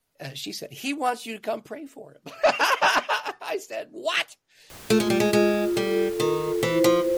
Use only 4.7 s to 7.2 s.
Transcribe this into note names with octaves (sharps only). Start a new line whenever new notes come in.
A3 F4
G#3
G3
G#3
G#3 F4
G3 A4
D#3 F4
E3 C5
F3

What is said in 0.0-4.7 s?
uh, she said, He wants you to come pray for him. I said, What?